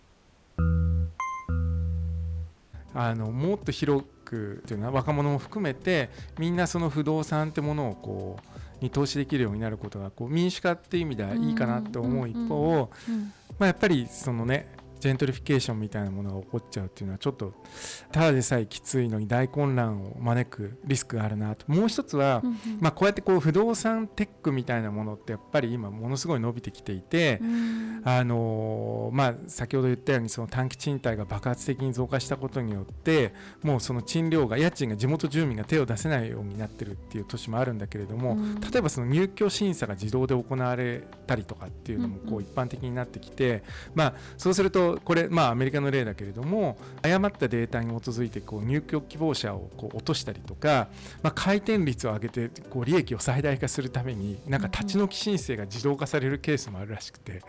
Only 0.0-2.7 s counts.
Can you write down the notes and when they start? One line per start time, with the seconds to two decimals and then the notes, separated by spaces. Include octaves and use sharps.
0.59 E2
1.20 C6
1.49 E2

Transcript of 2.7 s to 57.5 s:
あのもっと広くっていうのは若者も含めてみんなその不動産ってものをこうに投資できるようになることがこう民主化っていう意味ではいいかなと思う一方、うんまあ、やっぱりそのねジェントリフィケーションみたいなものが起こっちゃうっていうのはちょっとただでさえきついのに大混乱を招くリスクがあるなと。もう一つは、うんまあ、こうやってこう不動産テックみたいなものってやっぱり今ものすごい伸びてきていて、うん。あのーまあ、先ほど言ったようにその短期賃貸が爆発的に増加したことによってもうその賃料が家賃が地元住民が手を出せないようになってるっていう都市もあるんだけれども、うん。例えばその入居審査が自動で行われたりとかっていうのもうんうん。こう一般的になってきて、まあ、そうするとこれ、まあ、アメリカの例だけれども誤ったデータに基づいてこう入居希望者をこう落としたりとか、まあ、回転率を上げてこう利益を最大化するためになんか立ち退き申請が自動化されるケースもあるらしくて。